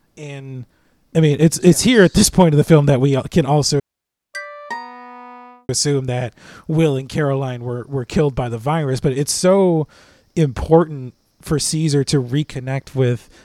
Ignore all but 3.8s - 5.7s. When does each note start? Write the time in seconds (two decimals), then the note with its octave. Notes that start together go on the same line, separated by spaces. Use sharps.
4.35 D5 G6 B6
4.70 B3 A#5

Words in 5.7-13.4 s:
assume that Will and Caroline were were killed by the virus, but it's so important for Caesar to reconnect with